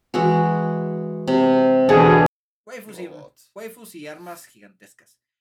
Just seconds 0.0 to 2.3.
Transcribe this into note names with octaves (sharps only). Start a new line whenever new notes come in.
E3 G#3 F#4
C3
D2 B2 E3 D4 G#4 F#5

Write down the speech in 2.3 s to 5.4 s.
Waifu, sí. Waifus y armas gigantescas.